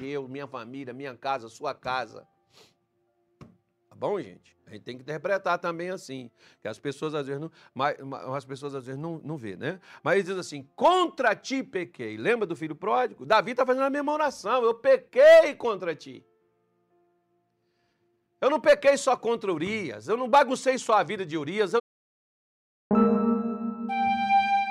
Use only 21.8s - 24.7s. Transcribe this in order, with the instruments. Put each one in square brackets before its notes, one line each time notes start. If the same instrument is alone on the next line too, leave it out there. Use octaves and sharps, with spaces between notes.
[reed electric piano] G#3 A#3 E6
[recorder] G5